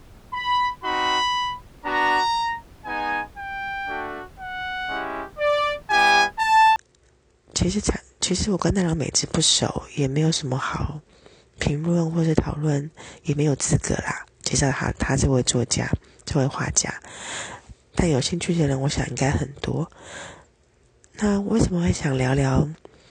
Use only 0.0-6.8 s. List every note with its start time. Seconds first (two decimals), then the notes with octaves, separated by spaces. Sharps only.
0.34 B5
0.84 C4 D#4 F#4 B5
1.85 B3 D4 F#4 A#5
2.86 G#3 B3 D#4 G#5
3.37 G5
3.88 A3 D4 F#4
4.38 F#5
4.88 G#3 C#4 E4 G4
5.39 D5
5.89 G3 B3 E4 G4 G#5
6.39 A5